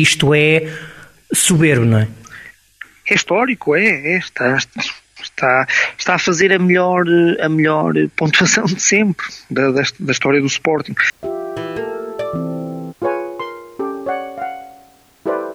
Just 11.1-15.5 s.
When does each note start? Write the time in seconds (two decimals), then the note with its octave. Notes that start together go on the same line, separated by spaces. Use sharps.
11.23 F4 G4 E5
11.57 E3
11.76 A#3 A4
12.19 D5
12.33 E3 C4
13.02 F4 G#4 B4 C#5 G#5
13.39 A#4 C6
13.79 C#4 G4 A4
14.06 C#5 D5 F#5
14.38 F5 F#5
15.26 E4 G4 A4 B4 C5 D5